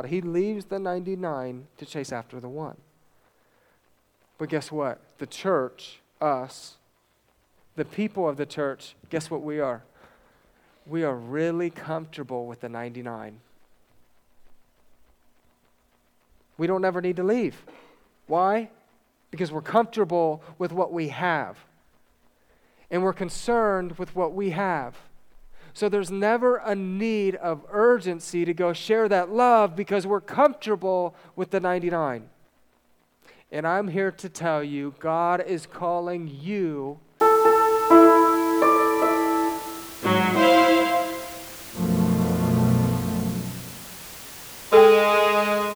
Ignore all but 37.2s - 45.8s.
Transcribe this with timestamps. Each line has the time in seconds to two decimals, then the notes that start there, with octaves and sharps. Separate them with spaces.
37.21 A4
37.45 A4
37.90 E4
38.62 D5
39.02 E5
40.01 G#2 F#3
40.35 E4 C5 F5
41.74 B1 F#2 B2 F3 A3
44.73 G#3 A4 G5